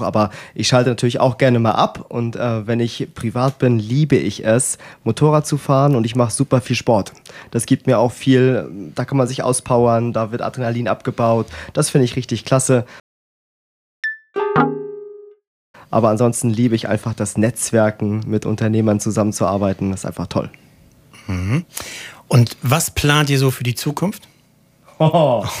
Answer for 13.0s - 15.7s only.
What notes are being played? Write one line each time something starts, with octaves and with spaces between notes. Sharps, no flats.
A6
G4 G#4 A5
D#3 B3 C#4